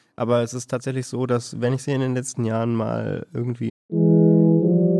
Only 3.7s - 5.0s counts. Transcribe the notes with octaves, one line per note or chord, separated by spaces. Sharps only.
E3 G#3
F3 G3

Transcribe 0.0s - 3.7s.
Aber es ist tatsächlich so, dass wenn ich sie in den letzten Jahren mal irgendwie